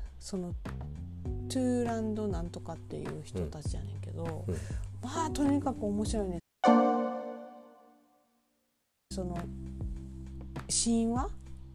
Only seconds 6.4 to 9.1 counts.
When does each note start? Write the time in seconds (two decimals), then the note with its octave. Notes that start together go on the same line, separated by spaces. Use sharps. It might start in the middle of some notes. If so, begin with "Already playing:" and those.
6.64 A#3 D4 C5 D5 F#5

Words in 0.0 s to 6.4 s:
そのトゥーランドなんとかっていう人たちやねんけど、うん。まあとにかく面白いね。